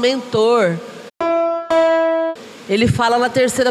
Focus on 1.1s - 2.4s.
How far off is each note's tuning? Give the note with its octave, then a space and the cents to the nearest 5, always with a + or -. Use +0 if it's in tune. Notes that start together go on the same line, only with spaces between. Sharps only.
E4 +25
E4 -15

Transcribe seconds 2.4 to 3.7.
ele fala na terceira